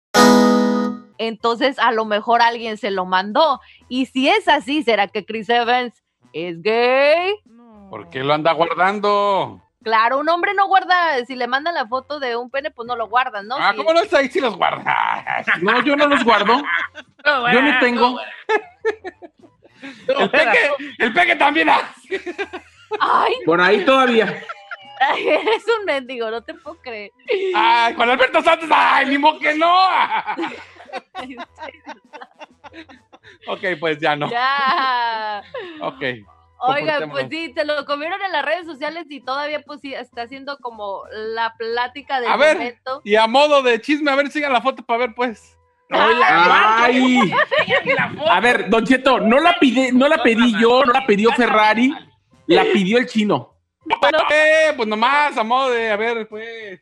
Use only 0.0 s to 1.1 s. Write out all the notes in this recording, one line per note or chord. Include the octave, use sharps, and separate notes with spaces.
G#3 B3 D#4 E4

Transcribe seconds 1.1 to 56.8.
entonces a lo mejor alguien se lo mandó. Y si es así, ¿será que Chris Evans es gay? ¿Por qué lo anda guardando? Claro, un hombre no guarda, si le mandan la foto de un pene, pues no lo guardan, ¿no? Ah, Si- ¿cómo no está ahí si los guarda? No, yo no los guardo. Yo no tengo. El peque, el peque también. Ay, Por ahí todavía. Ay, eres un mendigo, no te puedo creer. Ay, Juan Alberto Santos. Ay, ni modo que no. Ok, pues ya no. ya. Ok. Oiga, Comportémonos. pues sí, te lo comieron en las redes sociales y todavía pues sí, está haciendo como la plática del A ver. momento. Y a modo de chisme, a ver, sigan la foto para ver, pues. Ay. A ver, Don Cheto, no la pide, no la pedí yo, no la pidió Ferrari, la pidió el chino. Eh, pues nomás, a modo de, a ver, pues,